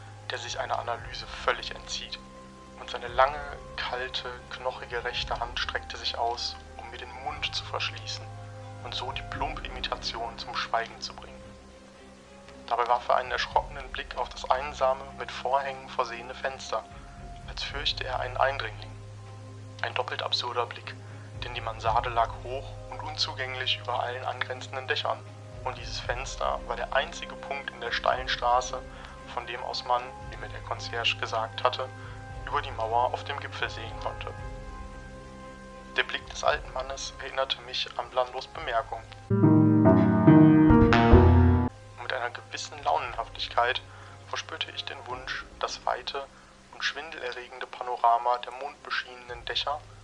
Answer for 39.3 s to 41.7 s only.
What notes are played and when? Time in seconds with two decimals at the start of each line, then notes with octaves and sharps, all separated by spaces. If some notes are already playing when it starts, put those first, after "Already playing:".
Already playing: A2 G3
39.43 D#3
39.85 F#2
40.27 D#3
40.70 A#2 A#3
40.81 A2
40.92 A#2
41.11 F2 B2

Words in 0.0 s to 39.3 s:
der sich einer Analyse völlig entzieht, und seine lange, kalte, knochige rechte Hand streckte sich aus, um mir den Mund zu verschließen und so die plumpe Imitation zum Schweigen zu bringen. Dabei warf er einen erschrockenen Blick auf das einsame, mit Vorhängen versehene Fenster, als fürchte er einen Eindringling. Ein doppelt absurder Blick, denn die Mansarde lag hoch und unzugänglich über allen angrenzenden Dächern, und dieses Fenster war der einzige Punkt in der steilen Straße, von dem aus man, wie mir der Concierge gesagt hatte, über die Mauer auf dem Gipfel sehen konnte. Der Blick des alten Mannes erinnerte mich an Blandos Bemerkung,